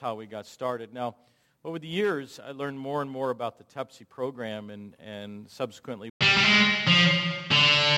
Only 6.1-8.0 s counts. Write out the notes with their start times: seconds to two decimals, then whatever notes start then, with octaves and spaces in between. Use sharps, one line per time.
6.22 G3
6.37 G3
6.43 G#3
6.88 F3
7.52 D3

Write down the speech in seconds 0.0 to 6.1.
how we got started. Now, over the years, I learned more and more about the TEPSI program, and, and subsequently